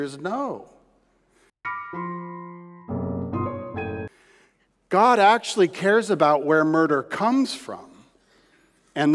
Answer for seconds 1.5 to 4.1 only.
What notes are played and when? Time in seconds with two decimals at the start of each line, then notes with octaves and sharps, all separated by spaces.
1.65 B5 D6 F6 A#6 C#7
1.93 F3 B5 C6
2.88 F#1 B1 C3 A#3
3.32 G1 B2 D#4 F4 C6 D#6
3.46 C#5
3.73 F#1 A2 A3 G5 G#6 D#7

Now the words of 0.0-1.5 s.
is no.